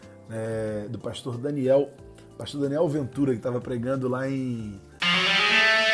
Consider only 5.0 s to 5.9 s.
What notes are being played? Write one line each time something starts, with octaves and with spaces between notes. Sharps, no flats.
F3
F#3
G3
G#3
A3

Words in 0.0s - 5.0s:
é, do pastor Daniel, pastor Daniel Ventura, que estava pregando lá em,